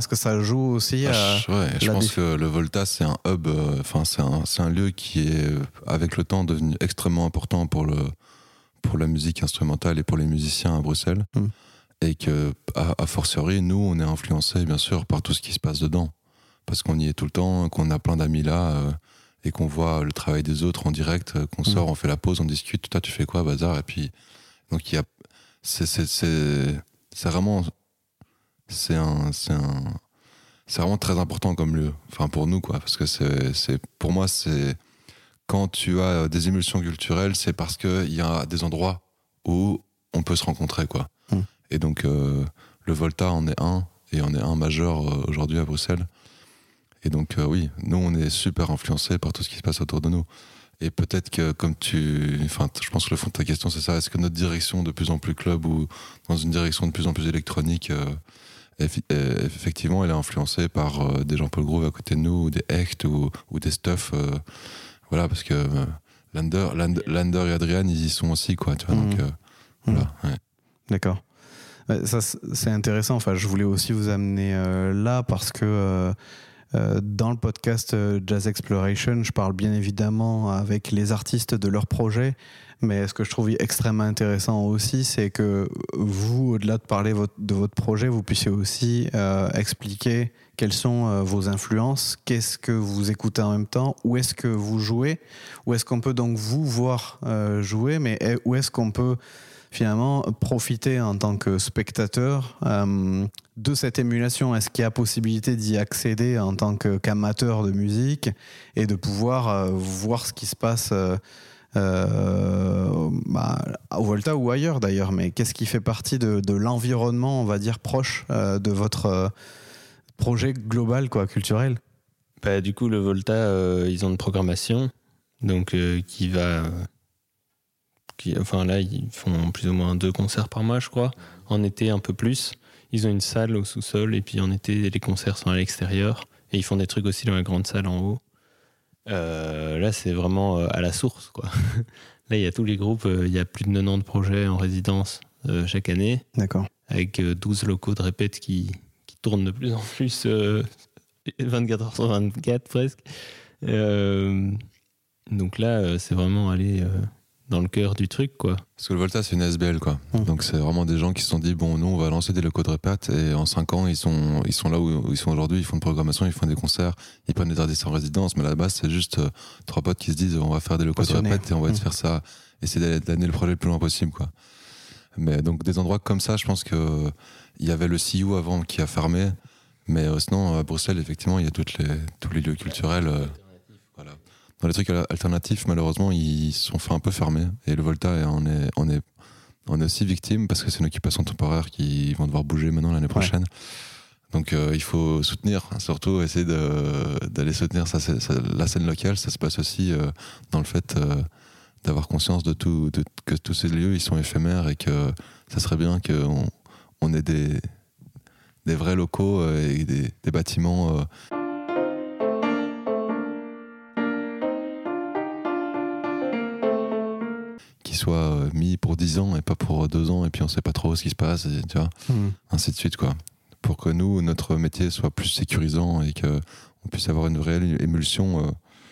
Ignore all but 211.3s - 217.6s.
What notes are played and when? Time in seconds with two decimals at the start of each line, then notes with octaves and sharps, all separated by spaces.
211.31 D4 F4
211.68 F4
211.76 C4 D#4
212.20 A3 C4
212.42 A#3 D4
212.86 A3 C4
213.09 A#3 D4
213.97 A#3 D4
214.41 C4 D#4
214.85 D4 F4
215.15 D#4 G4
215.45 D4 F4
215.74 D4 F4
216.04 D4 F4
216.21 C4
216.33 A#3
216.62 A3 C4
216.91 A3
217.21 A#3